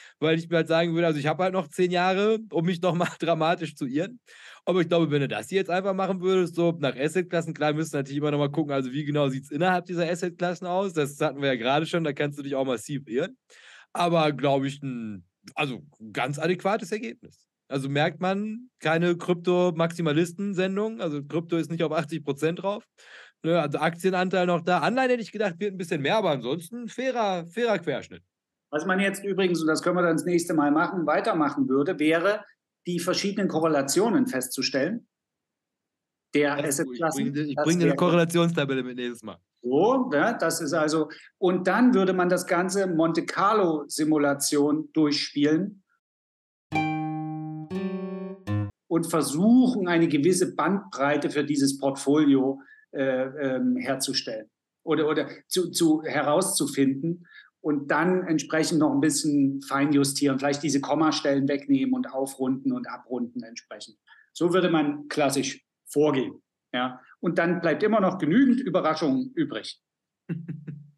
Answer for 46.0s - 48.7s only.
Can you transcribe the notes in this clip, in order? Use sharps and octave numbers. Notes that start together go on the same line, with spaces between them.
D#3 G5
F#3 G3
G#2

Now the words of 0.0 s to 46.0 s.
weil ich mir halt sagen würde, also ich habe halt noch zehn Jahre, um mich noch mal dramatisch zu irren. Aber ich glaube, wenn du das jetzt einfach machen würdest, so nach Assetklassen, klar, müsst du natürlich immer noch mal gucken, also wie genau sieht es innerhalb dieser Assetklassen aus. Das hatten wir ja gerade schon, da kannst du dich auch massiv irren. Aber glaube ich, ein also ganz adäquates Ergebnis. Also merkt man keine Krypto-Maximalisten-Sendung. Also Krypto ist nicht auf 80 Prozent drauf. Ne, also Aktienanteil noch da. Anleihen hätte ich gedacht, wird ein bisschen mehr, aber ansonsten fairer, fairer Querschnitt. Was man jetzt übrigens, und das können wir dann das nächste Mal machen, weitermachen würde, wäre, die verschiedenen Korrelationen festzustellen. Der Assetklassen. Ich bringe bring eine Korrelationstabelle mit nächstes Mal. So, ja, das ist also, und dann würde man das ganze Monte Carlo-Simulation durchspielen